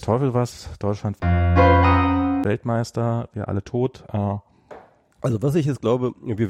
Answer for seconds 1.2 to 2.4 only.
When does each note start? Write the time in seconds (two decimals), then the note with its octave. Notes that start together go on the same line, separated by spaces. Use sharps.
1.22 F2
1.56 C#4 F4 B4 C5
1.83 F#5 G5 A#5 D#6 E6